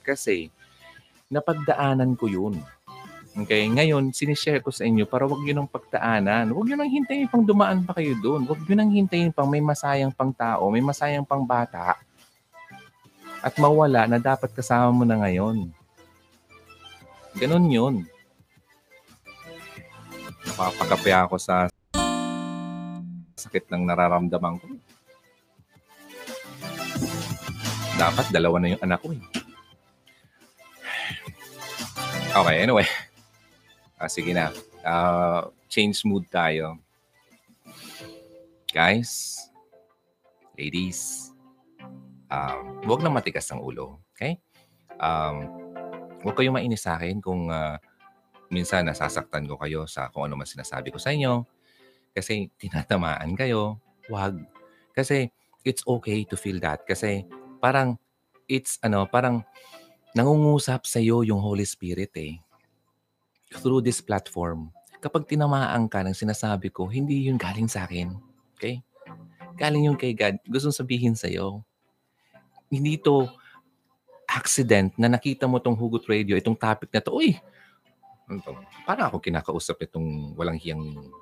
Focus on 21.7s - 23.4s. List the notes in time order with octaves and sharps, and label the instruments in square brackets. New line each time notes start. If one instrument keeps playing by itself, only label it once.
[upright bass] F3 B3 [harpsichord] D4 F4